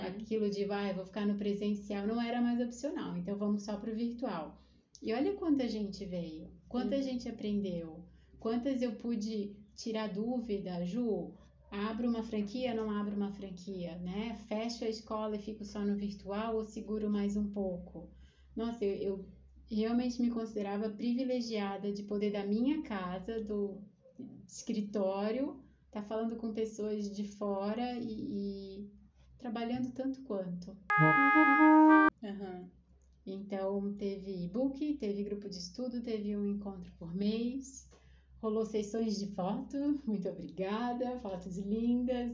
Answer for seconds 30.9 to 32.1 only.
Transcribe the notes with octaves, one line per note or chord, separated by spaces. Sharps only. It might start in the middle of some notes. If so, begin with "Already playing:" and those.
Already playing: G#4
D#3
C#4
D#4
C#4
D#4
G4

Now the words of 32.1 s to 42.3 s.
Uhum. Então, teve e-book, teve grupo de estudo, teve um encontro por mês, Rolou sessões de foto, muito obrigada, fotos lindas.